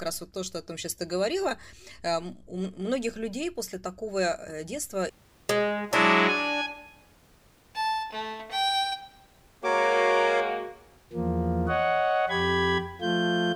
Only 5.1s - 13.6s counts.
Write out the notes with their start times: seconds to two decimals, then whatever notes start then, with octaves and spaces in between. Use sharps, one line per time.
5.49 G#3
5.93 F#3 G#3 D4 E4
6.28 G#5
7.75 A5
8.12 A3
8.51 G5
9.64 G#3 A#3 F#4 A#4 C#5 D6
11.13 E2 F3 A#3
11.68 C#5 D#5 F#5
12.29 F2 G4 B5 G#6
13.01 F3 A3 F4 G6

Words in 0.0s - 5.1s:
раз вот то, что о том сейчас ты говорила. Э, У многих людей после такого детства